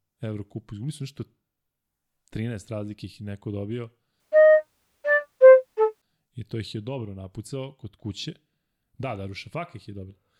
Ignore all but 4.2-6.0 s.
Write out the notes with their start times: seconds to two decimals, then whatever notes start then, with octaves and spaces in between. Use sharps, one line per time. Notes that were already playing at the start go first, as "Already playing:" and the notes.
4.33 D#5
5.05 D5
5.41 C5
5.77 A4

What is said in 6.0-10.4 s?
i to ih je dobro napucao kod kuće. Da, Darušafaka ih je dobila.